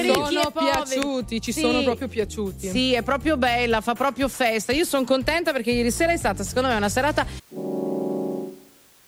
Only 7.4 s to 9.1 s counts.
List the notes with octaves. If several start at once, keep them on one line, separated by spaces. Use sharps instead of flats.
D#3 F3 G3 A3 C#4 F#4